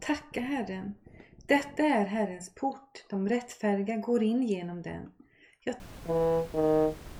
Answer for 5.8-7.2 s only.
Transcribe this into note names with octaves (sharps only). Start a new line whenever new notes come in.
E3
D#3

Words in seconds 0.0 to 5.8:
tacka Herren. Detta är Herrens port, de rättfärdiga går in genom den. Jag